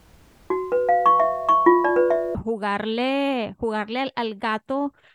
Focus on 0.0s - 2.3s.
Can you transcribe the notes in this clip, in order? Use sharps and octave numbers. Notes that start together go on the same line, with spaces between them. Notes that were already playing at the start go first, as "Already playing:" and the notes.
F#4
B4
F5
C#6
E5
C#6
F4
D5
B4
E5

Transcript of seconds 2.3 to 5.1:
jugarle, jugarle al, al gato.